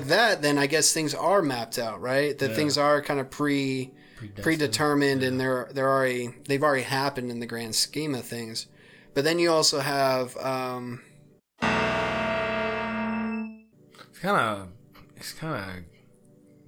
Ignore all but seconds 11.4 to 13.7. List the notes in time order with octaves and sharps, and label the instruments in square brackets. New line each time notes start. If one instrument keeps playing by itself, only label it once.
[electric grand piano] B1 E2 [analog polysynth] A3 E7 [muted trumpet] A#3 [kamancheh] E5